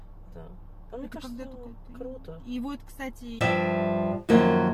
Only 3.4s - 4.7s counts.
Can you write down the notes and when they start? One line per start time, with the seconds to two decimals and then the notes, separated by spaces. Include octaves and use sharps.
3.41 G2 F3 G3 D5 E5 G5
4.29 F#2 D#3 F3 F#3 A#3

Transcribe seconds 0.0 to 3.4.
да. Да. А мне Это кажется, когда только ты- круто. И вот, кстати,